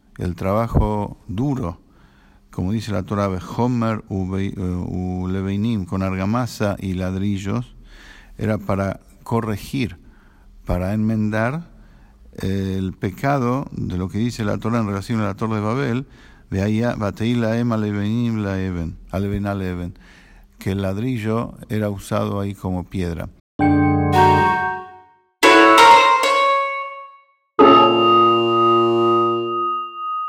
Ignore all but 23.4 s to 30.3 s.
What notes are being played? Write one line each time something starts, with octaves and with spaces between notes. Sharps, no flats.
F#2 D3 G#3 D4 G5 C#7
F#4 F#5 A#5 G6
E4 F#4 A4 C#5
A#4 C5 C#5 A#5
C5
C#5
A#2 C#4 G#4 A4 D#6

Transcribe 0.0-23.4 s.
el trabajo duro, como dice la Torah, Homer u Leveinim, con argamasa y ladrillos, era para corregir, para enmendar el pecado de lo que dice la Torah en relación a la Torre de Babel, que el ladrillo era usado ahí como piedra.